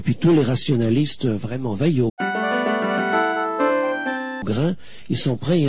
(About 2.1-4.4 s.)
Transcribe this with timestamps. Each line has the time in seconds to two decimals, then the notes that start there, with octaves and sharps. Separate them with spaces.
2.19 G3 F#5
2.35 A3
2.43 D5
2.51 B3
2.66 A3 F#5
2.82 G3
2.89 F#5
2.97 G3
3.12 E4 A4
3.35 A4
3.59 D4 C5
3.83 G5
4.06 C4 A5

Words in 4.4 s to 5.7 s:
grain, ils sont prêts